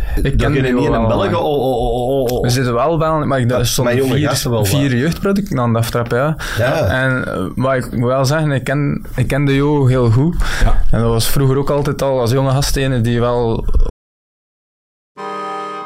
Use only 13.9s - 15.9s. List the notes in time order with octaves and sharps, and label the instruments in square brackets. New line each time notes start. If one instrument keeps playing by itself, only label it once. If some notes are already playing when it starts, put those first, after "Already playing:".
[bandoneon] D#3 G#4 C6 [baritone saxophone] G3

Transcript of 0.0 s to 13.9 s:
ken dat je die niet in België... Oh, oh, oh, oh, oh. We zitten wel wel, maar ik dat soms vier, gasten wel, vier jeugdproducten aan de aftrap, ja. Ja. En, eh, maar ik moet wel zeggen, ik, ken, ik kende Jo heel goed. Ja. En dat was vroeger ook altijd al als jonge gast ene die wel